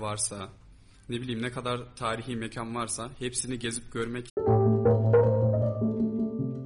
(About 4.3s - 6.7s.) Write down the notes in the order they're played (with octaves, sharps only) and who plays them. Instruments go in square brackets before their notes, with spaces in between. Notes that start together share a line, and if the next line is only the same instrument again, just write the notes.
[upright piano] A4
A2 G4
A3
A2 A#4
A2
A#4
A2 C5
A2
D#5
A2 D5
A3
A3
A3
C3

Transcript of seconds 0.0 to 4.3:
varsa, ne bileyim ne kadar tarihi mekan varsa hepsini gezip görmek